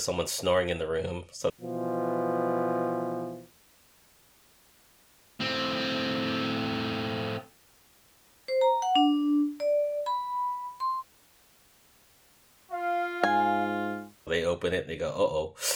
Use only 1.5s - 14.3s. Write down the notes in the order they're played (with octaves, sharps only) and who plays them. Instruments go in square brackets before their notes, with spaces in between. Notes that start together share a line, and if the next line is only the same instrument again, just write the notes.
[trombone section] B2 E3 F3
[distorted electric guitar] A2 C4
[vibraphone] C5
A#5
F#5
D4
D5
B5
C6
[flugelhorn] F4 [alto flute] F5
[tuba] G#2 [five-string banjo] G#5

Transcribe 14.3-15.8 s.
they open it, they go, "Uh oh,"